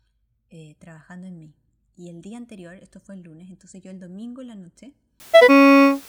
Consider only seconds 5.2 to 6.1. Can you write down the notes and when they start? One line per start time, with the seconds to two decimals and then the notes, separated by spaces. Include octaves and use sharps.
5.34 E5
5.41 B4
5.49 C#4